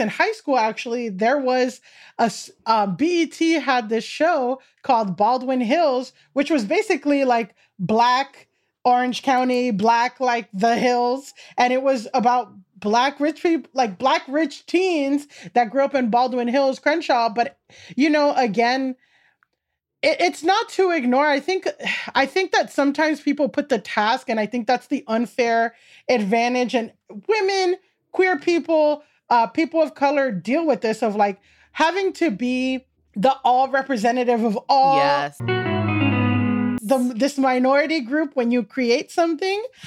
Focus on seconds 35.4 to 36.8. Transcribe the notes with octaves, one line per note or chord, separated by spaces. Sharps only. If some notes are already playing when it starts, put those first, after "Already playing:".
Already playing: A#2 F#3
F#4
G#2 E4
D#4
G#2 C#4
B3
G#3